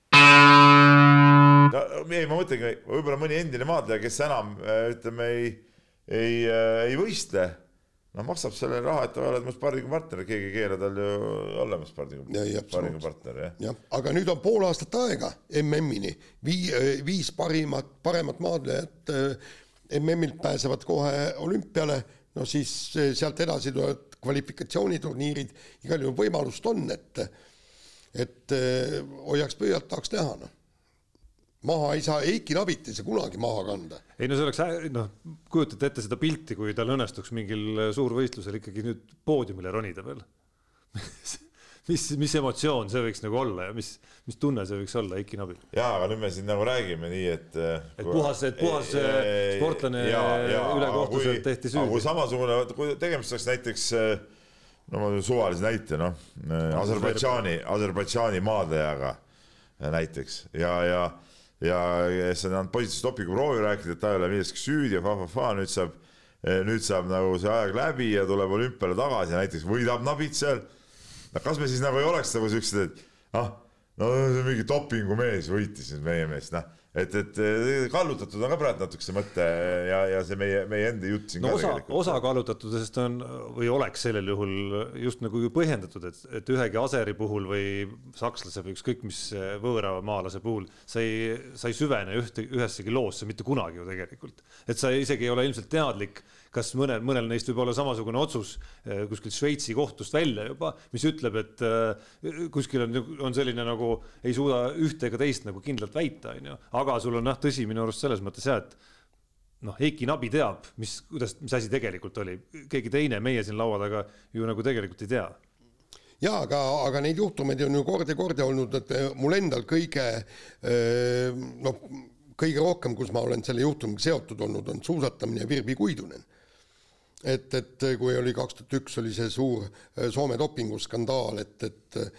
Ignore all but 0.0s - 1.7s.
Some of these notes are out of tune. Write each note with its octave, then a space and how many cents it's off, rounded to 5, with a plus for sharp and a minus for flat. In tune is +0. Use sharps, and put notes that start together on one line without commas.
D3 -40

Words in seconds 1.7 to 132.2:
no ei, ma mõtlengi, võib-olla mõni endine maadleja, kes enam äh, ütleme ei, ei, äh, ei võistle. no maksab selle raha, et sa oled mu spardingupartner, keegi ei keela tal ju olla mu spardingupartner, jah. jah, aga nüüd on pool aastat aega MM-ini, Vii-, viis parimat, paremat maadlejat MM-ilt pääsevad kohe olümpiale no siis eh, sealt edasi tulevad kvalifikatsiooniturniirid, igal juhul võimalust on, et et eh, hoiaks pöialt, tahaks näha, noh. maha ei saa, Eiki Nabit ei saa kunagi maha kanda. ei no see oleks, noh, kujutate ette seda pilti, kui tal õnnestuks mingil suurvõistlusel ikkagi nüüd poodiumile ronida veel mis, mis emotsioon see võiks nagu olla ja mis, mis tunne see võiks olla Eiki Nabil? jaa, aga nüüd me siin nagu räägime nii, et. Äh, et puhas, et puhas ei, sportlane ülekohtuselt tehti süüdi. kui samasugune, kui tegemist oleks näiteks äh, no ma suvalise näite, noh, äh, Aserbaidžaani, Aserbaidžaani maadlejaga näiteks. Ja, ja, ja kes on andnud positiivse dopinguproovi, rääkinud, et ta ei ole milleski süüdi ja fa-fa-fa, nüüd saab, nüüd saab nagu see aeg läbi ja tuleb olümpiale tagasi, näiteks võidab Nabit seal. No kas me siis nagu ei oleks nagu siuksed, et ah, no mingi dopingumees võitis nüüd meie meest, noh et, et kallutatud on ka praegu natuke see mõte ja, ja see meie, meie enda jutt siin no ka osa, tegelikult. osa kallutatusest on või oleks sellel juhul just nagu põhjendatud, et, et ühegi aseri puhul või sakslase või ükskõik mis võõramaalase puhul sa ei, sa ei süvene ühte, ühessegi loosse mitte kunagi ju tegelikult. et sa isegi ei ole ilmselt teadlik, kas mõnel, mõnel neist võib olla samasugune otsus eh, kuskilt Šveitsi kohtust välja juba, mis ütleb, et eh, kuskil on, on selline nagu ei suuda ühte ega teist nagu kindlalt väita, on ju, aga sul on jah, tõsi minu arust selles mõttes jah, et noh, Eiki Nabi teab, mis, kuidas, mis asi tegelikult oli, keegi teine meie siin laua taga ju nagu tegelikult ei tea. Jaa, aga, aga neid juhtumeid on ju kord ja kord olnud, et eh, mul endal kõige noh, kõige rohkem, kus ma olen selle juhtumiga seotud olnud, on suusatamine ja Virbi Kuidunen. Et, et kui oli kaks tuhat üks, oli see suur eh, Soome dopinguskandaal, et, et,